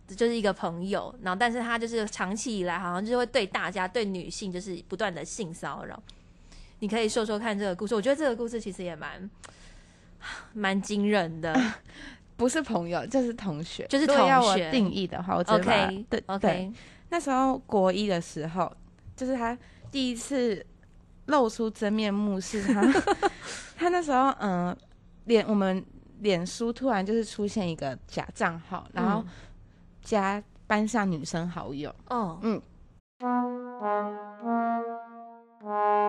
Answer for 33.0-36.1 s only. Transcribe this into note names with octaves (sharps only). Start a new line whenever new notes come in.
B3
G#3
A#3
G#3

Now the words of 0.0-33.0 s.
就是一个朋友，然后但是他就是长期以来好像就是会对大家对女性就是不断的性骚扰。你可以说说看这个故事，我觉得这个故事其实也蛮蛮惊人的。不是朋友，就是同学，就是同学我定义的话，我 OK 对 OK，对 那时候国一的时候，就是他第一次露出真面目，是他他那时候嗯、脸我们脸书突然就是出现一个假账号，然后加班上女生好友，哦，